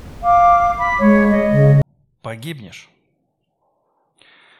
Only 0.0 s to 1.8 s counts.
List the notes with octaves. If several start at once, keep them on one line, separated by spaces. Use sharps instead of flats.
F5 D6
B5
G#3 C#5
D#5
C#3